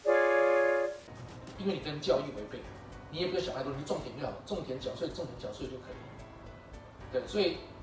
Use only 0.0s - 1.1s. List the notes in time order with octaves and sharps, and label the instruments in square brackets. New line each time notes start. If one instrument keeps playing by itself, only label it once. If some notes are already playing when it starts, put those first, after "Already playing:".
[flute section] F4 G#4 C#5 D5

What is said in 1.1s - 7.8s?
因为你跟教义违背，你也不要想太多，你种田就好，种田缴税，种田缴税就可以。对，所以